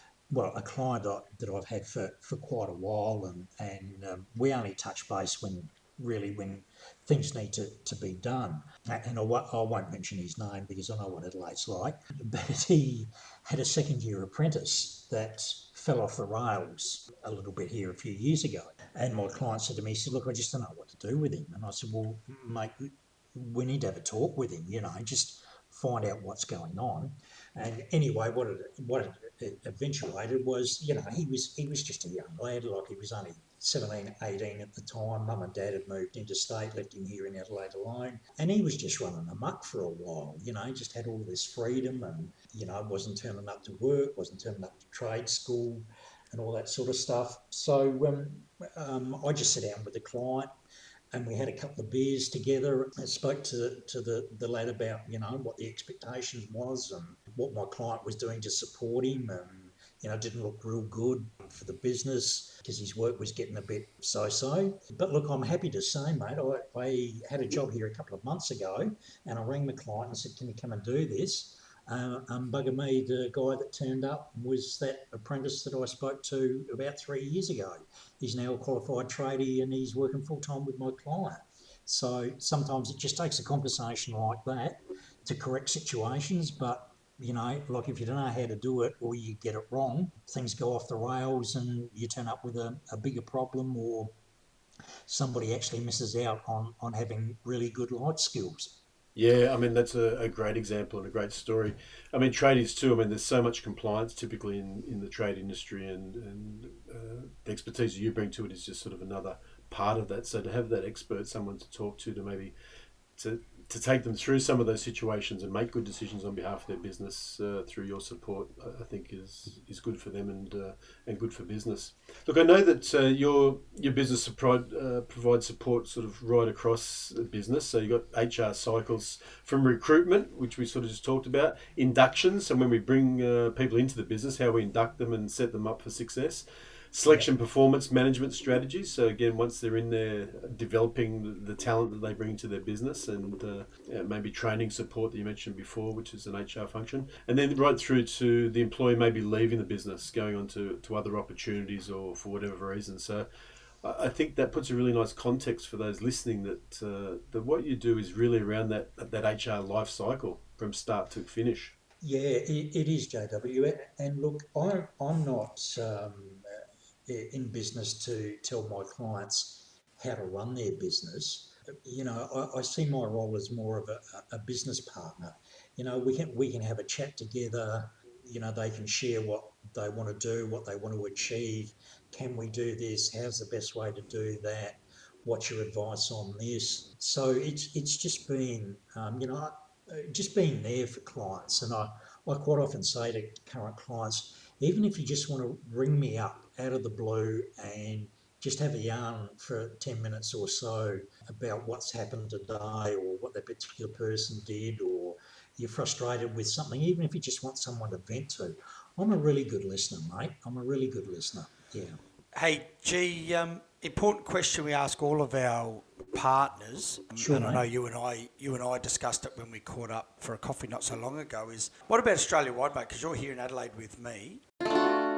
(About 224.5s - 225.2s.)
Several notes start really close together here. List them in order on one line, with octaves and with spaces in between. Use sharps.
F4 A3 D4 F#4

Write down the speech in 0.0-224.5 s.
well, a client that I've had for, for quite a while, and and um, we only touch base when really when things need to, to be done. And I, I won't mention his name because I know what Adelaide's like, but he had a second year apprentice that fell off the rails a little bit here a few years ago. And my client said to me, he said, Look, I just don't know what to do with him. And I said, Well, mate, we need to have a talk with him, you know, just find out what's going on. And anyway, what it, what it eventuated was, you know, he was he was just a young lad, like he was only 17, 18 at the time. Mum and dad had moved interstate, left him here in Adelaide alone. And he was just running amok for a while, you know, just had all this freedom and, you know, wasn't turning up to work, wasn't turning up to trade school and all that sort of stuff. So um, um, I just sat down with the client and we had a couple of beers together. I spoke to, to the, the lad about, you know, what the expectations was and what my client was doing to support him and you know, didn't look real good for the business because his work was getting a bit so-so. But look, I'm happy to say, mate, I, I had a job here a couple of months ago and I rang the client and said, can you come and do this? Uh, um, bugger me, the guy that turned up was that apprentice that I spoke to about three years ago. He's now a qualified tradie and he's working full time with my client. So sometimes it just takes a conversation like that to correct situations, but you know, like if you don't know how to do it or you get it wrong, things go off the rails and you turn up with a, a bigger problem or somebody actually misses out on, on having really good light skills. Yeah, I mean, that's a, a great example and a great story. I mean, tradies too, I mean, there's so much compliance typically in, in the trade industry, and, and uh, the expertise you bring to it is just sort of another part of that. So to have that expert, someone to talk to, to maybe to to take them through some of those situations and make good decisions on behalf of their business uh, through your support, I think is is good for them and uh, and good for business. Look, I know that uh, your your business provide uh, provides support sort of right across the business. So you've got HR cycles from recruitment, which we sort of just talked about, inductions, and when we bring uh, people into the business, how we induct them and set them up for success selection performance management strategies. So again, once they're in there, developing the talent that they bring to their business, and uh, maybe training support that you mentioned before, which is an HR function, and then right through to the employee maybe leaving the business, going on to, to other opportunities or for whatever reason. So. I think that puts a really nice context for those listening that uh, that what you do is really around that that HR life cycle from start to finish. Yeah, it, it is JW. And look, I, I'm not um, in business to tell my clients how to run their business. You know, I, I see my role as more of a, a, business partner. You know, we can we can have a chat together. You know, they can share what they want to do, what they want to achieve. Can we do this? How's the best way to do that? What's your advice on this? So it's it's just been, um, you know, just being there for clients. And I, I quite often say to current clients, even if you just want to ring me up out of the blue and just have a yarn for 10 minutes or so about what's happened today or what that particular person did or you're frustrated with something, even if you just want someone to vent to. I'm a really good listener, mate. I'm a really good listener. Yeah. Hey, G, um, important question we ask all of our partners, sure, and I know you and I, you and I discussed it when we caught up for a coffee not so long ago. Is what about Australia wide, mate? Because you're here in Adelaide with me.